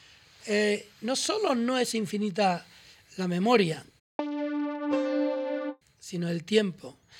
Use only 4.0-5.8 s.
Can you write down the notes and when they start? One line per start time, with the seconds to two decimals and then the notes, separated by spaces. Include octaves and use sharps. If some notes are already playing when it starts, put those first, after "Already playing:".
4.19 D4
4.91 C4 C5